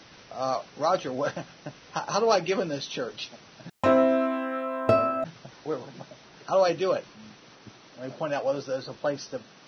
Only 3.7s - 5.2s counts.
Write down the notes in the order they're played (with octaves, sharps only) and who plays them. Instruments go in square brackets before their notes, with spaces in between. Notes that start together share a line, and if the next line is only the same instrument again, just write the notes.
[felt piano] C4 E4
[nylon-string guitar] E5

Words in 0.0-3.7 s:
uh, Roger, what, how do I give in this church?